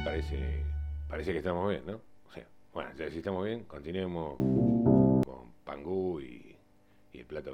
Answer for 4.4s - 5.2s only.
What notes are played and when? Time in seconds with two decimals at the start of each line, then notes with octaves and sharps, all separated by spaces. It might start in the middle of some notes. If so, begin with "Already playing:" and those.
Already playing: C2
4.56 A#2
4.86 C2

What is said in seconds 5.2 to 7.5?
con Pangú y, y el plato